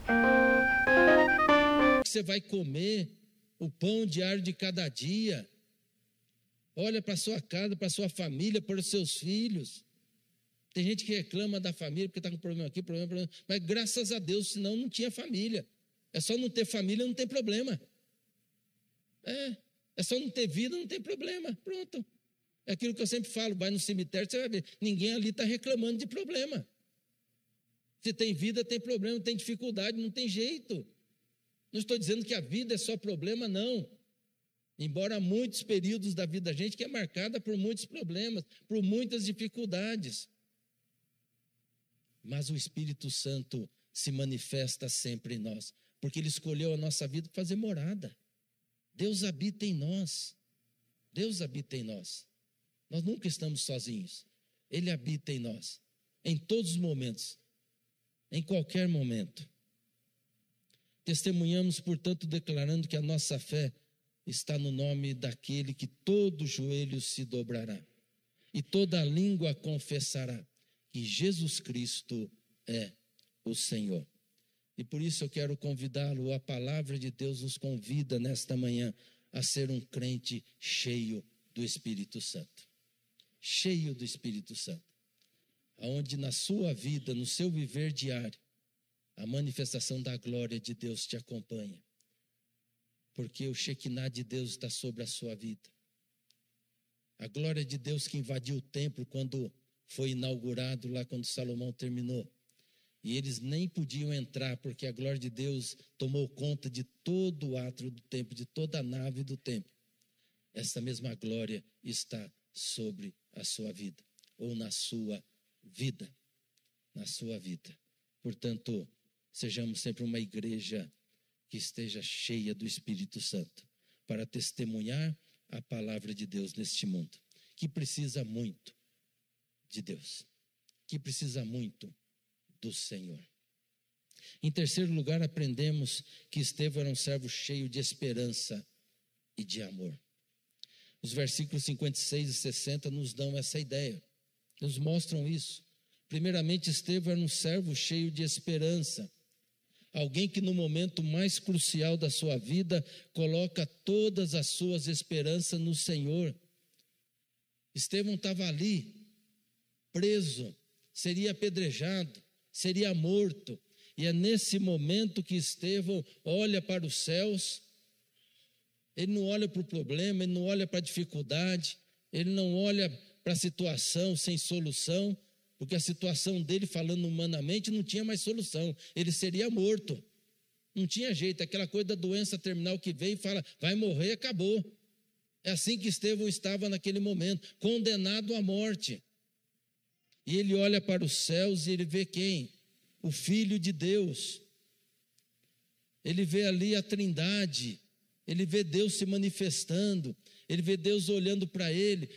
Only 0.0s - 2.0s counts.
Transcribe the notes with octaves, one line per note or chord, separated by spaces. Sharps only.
A#3 G5
C4
C4 G#5
F4
D#4
A#5
G5
D#5
D4 D5
C4 D5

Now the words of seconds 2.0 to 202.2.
que você vai comer o pão diário de cada dia. Olha para sua casa, para sua família, para os seus filhos. Tem gente que reclama da família porque está com problema aqui, problema, problema. Mas graças a Deus, senão não tinha família. É só não ter família, não tem problema. É, é só não ter vida, não tem problema. Pronto. É aquilo que eu sempre falo: vai no cemitério, você vai ver. Ninguém ali está reclamando de problema. Se tem vida, tem problema, tem dificuldade, não tem jeito. Não estou dizendo que a vida é só problema, não. Embora muitos períodos da vida da gente que é marcada por muitos problemas, por muitas dificuldades. Mas o Espírito Santo se manifesta sempre em nós, porque ele escolheu a nossa vida para fazer morada. Deus habita em nós. Deus habita em nós. Nós nunca estamos sozinhos. Ele habita em nós, em todos os momentos em qualquer momento. Testemunhamos, portanto, declarando que a nossa fé está no nome daquele que todo joelho se dobrará e toda língua confessará que Jesus Cristo é o Senhor. E por isso eu quero convidá-lo, a palavra de Deus nos convida nesta manhã a ser um crente cheio do Espírito Santo. Cheio do Espírito Santo onde na sua vida, no seu viver diário, a manifestação da glória de Deus te acompanha. Porque o Shekinah de Deus está sobre a sua vida. A glória de Deus que invadiu o templo quando foi inaugurado lá quando Salomão terminou. E eles nem podiam entrar porque a glória de Deus tomou conta de todo o átrio do templo, de toda a nave do templo. Essa mesma glória está sobre a sua vida ou na sua vida vida na sua vida. Portanto, sejamos sempre uma igreja que esteja cheia do Espírito Santo para testemunhar a palavra de Deus neste mundo, que precisa muito de Deus, que precisa muito do Senhor. Em terceiro lugar, aprendemos que Estevão era um servo cheio de esperança e de amor. Os versículos 56 e 60 nos dão essa ideia nos mostram isso. Primeiramente, Estevão era um servo cheio de esperança. Alguém que no momento mais crucial da sua vida coloca todas as suas esperanças no Senhor. Estevão estava ali, preso, seria apedrejado, seria morto. E é nesse momento que Estevão olha para os céus, ele não olha para o problema, ele não olha para a dificuldade, ele não olha para a situação sem solução, porque a situação dele, falando humanamente, não tinha mais solução, ele seria morto. Não tinha jeito, aquela coisa da doença terminal que veio e fala, vai morrer, acabou. É assim que Estevão estava naquele momento, condenado à morte. E ele olha para os céus e ele vê quem? O Filho de Deus. Ele vê ali a Trindade, ele vê Deus se manifestando, ele vê Deus olhando para ele.